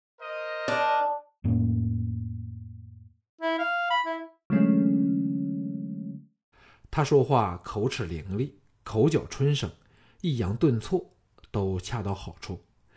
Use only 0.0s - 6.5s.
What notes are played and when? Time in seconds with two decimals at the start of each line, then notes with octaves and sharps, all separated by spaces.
0.19 A#4 C5 D#5
0.68 D4
1.44 F2 A2 A#3 C#4
3.41 E4
3.59 F5
3.90 B5
4.06 E4
4.50 D3 E3 F#3 G#3 A3 C#4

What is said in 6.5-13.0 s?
他说话口齿伶俐，口角春生，抑扬顿挫都恰到好处，